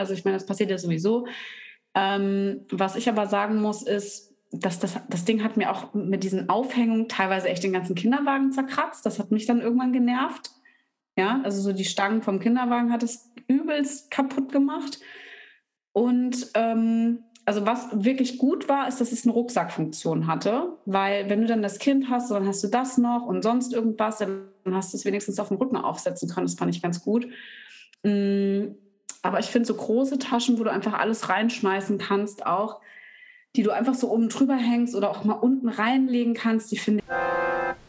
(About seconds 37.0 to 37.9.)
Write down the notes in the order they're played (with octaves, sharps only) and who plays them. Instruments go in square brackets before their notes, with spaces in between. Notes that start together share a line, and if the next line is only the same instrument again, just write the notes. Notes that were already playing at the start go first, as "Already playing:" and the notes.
[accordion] E3 F#3 B3 C4 F4 C5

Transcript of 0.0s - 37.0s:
Also ich meine, das passiert ja sowieso. Ähm, was ich aber sagen muss, ist, dass das, das Ding hat mir auch mit diesen Aufhängungen teilweise echt den ganzen Kinderwagen zerkratzt. Das hat mich dann irgendwann genervt. Ja, also so die Stangen vom Kinderwagen hat es übelst kaputt gemacht. Und ähm, also was wirklich gut war, ist, dass es eine Rucksackfunktion hatte, weil wenn du dann das Kind hast, dann hast du das noch und sonst irgendwas, dann hast du es wenigstens auf dem Rücken aufsetzen können. Das fand ich ganz gut. Mm, aber ich finde so große Taschen, wo du einfach alles reinschmeißen kannst, auch die du einfach so oben drüber hängst oder auch mal unten reinlegen kannst, die finde